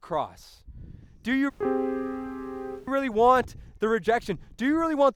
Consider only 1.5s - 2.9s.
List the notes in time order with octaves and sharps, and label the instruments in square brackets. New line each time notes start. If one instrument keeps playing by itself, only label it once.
[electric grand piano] C4 G4 G#4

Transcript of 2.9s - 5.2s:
really want the rejection? Do you really want